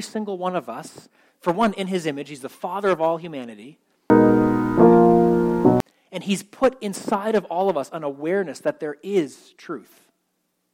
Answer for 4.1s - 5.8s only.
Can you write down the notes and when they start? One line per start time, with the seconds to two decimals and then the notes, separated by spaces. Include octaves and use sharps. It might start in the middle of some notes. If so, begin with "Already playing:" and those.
Already playing: B2 G#3 B3 D#4 A#4
4.77 F3 A#3 F4
5.65 B2 F#3 F#4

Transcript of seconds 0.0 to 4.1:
single one of us, for one, in his image. He's the father of all humanity.